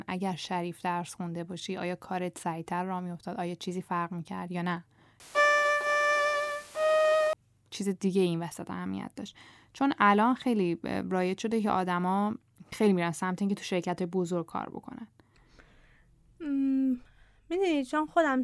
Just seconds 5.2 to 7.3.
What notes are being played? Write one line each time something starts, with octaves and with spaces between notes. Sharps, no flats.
D5
D5
D#5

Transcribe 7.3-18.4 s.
چیز دیگه این وسط اهمیت داشت. چون الان خیلی رایج شده که آدما خیلی میرن سمت اینکه تو شرکت بزرگ کار بکنن. می‌دونی چون خودم